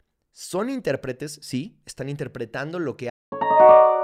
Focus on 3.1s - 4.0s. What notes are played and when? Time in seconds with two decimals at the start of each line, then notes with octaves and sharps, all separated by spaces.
3.32 C#5
3.41 A#5
3.50 D#5
3.60 F#4
3.69 D5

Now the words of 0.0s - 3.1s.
Son intérpretes, sí, están interpretando lo que